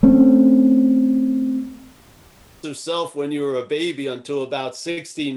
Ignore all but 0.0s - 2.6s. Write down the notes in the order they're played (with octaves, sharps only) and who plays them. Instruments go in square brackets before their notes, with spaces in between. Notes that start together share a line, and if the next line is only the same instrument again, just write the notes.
[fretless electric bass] A3 C4 C#4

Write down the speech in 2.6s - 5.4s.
of self when you were a baby until about 16